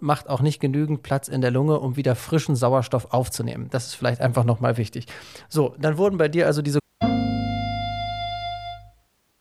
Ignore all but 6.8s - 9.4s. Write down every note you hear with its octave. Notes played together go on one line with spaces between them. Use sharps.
G#1 A#3 C4 F5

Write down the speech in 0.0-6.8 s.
macht auch nicht genügend Platz in der Lunge, um wieder frischen Sauerstoff aufzunehmen. Das ist vielleicht einfach nochmal wichtig. So, dann wurden bei dir also diese